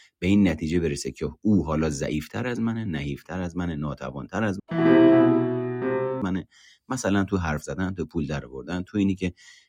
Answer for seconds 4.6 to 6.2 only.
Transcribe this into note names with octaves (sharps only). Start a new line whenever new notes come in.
E3 E4
B2
C3
C3
B2
C3